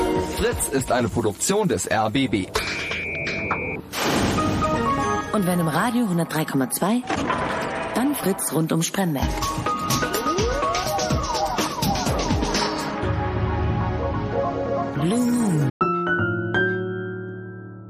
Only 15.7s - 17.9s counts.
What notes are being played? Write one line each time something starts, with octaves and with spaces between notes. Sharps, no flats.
F3 E6
F#6
A2 F6
F#3 G6